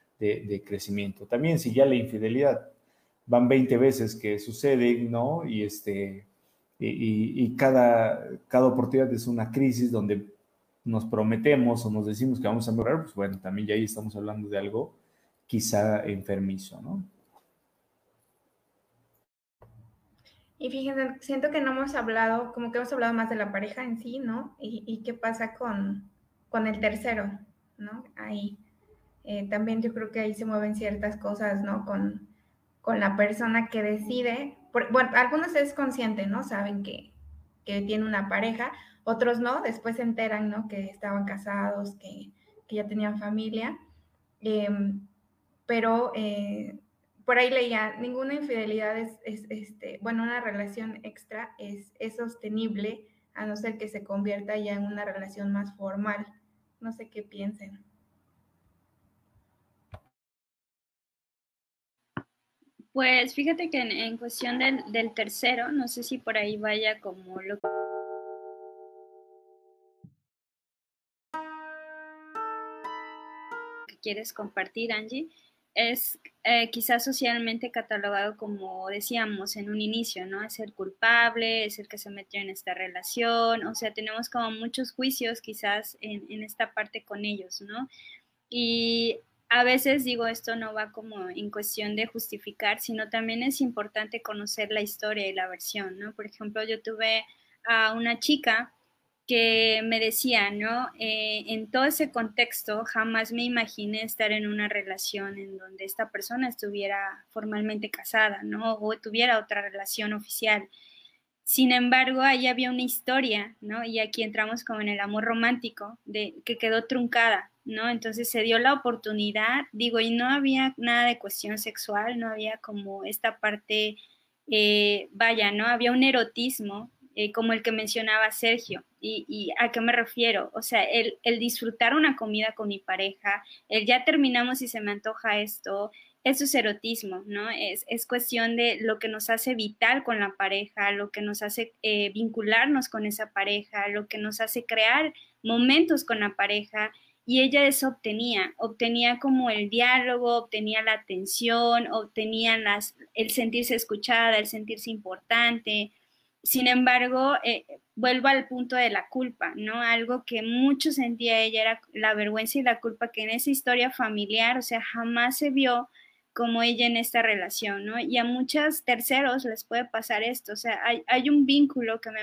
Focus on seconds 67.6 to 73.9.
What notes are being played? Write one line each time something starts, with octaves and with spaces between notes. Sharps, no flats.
F#4 A4 D#5 G5 A5 F6
D#4
A4
B5
A#4